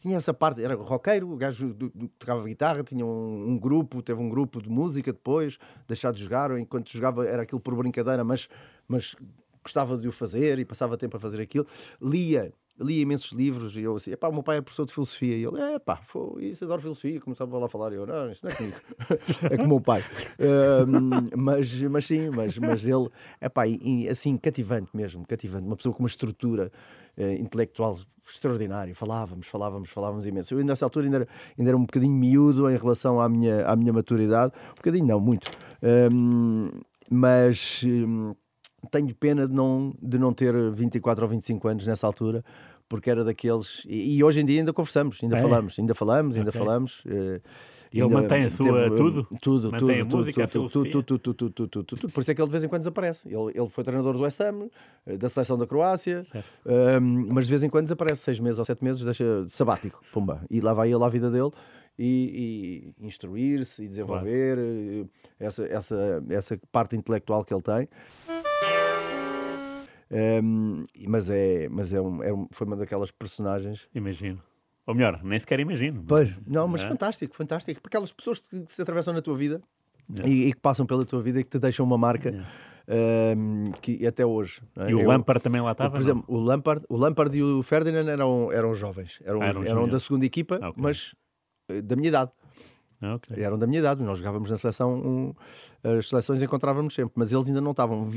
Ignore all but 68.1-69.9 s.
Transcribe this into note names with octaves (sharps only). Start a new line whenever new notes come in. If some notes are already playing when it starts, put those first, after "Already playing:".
E4
D5
E2 G3
C#4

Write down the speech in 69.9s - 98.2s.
Ehm, mas é, mas é, um, é um- foi uma daquelas personagens. Imagino. Ou melhor, nem sequer imagino. Pois, não, mas é? fantástico, fantástico. Para aquelas pessoas que, se atravessam na tua vida e, e, que passam pela tua vida e que te deixam uma marca. Um, que até hoje. É? E o Eu, Lampard também lá estava? Por exemplo, o Lampard, o Lampard e o Ferdinand eram, eram jovens, eram, ah, eram, eram da segunda equipa, ah, okay. mas eh, da minha idade. Ah, okay. Eram da minha idade, nós jogávamos na seleção, um, as seleções encontrávamos sempre, mas eles ainda não estavam.